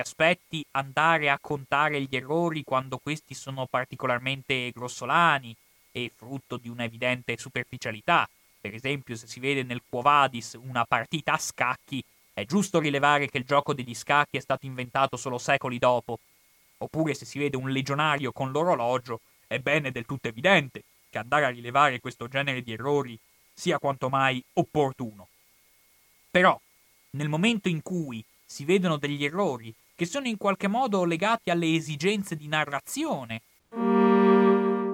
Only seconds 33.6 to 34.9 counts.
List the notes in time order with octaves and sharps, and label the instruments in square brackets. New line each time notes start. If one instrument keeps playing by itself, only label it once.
[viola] G3 A#3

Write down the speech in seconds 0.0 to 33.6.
aspetti andare a contare gli errori quando questi sono particolarmente grossolani e frutto di un'evidente superficialità, per esempio, se si vede nel Quo Vadis una partita a scacchi, è giusto rilevare che il gioco degli scacchi è stato inventato solo secoli dopo. Oppure se si vede un legionario con l'orologio, è bene del tutto evidente che andare a rilevare questo genere di errori sia quanto mai opportuno. Però, nel momento in cui si vedono degli errori che sono in qualche modo legati alle esigenze di narrazione